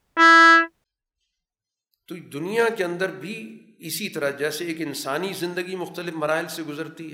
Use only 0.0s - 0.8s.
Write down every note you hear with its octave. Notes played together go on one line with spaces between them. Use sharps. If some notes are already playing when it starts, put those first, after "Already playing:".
E4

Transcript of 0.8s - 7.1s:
تو دنیا کے اندر بھی اسی طرح، جیسے ایک انسانی زندگی مختلف مراحل سے گزرتی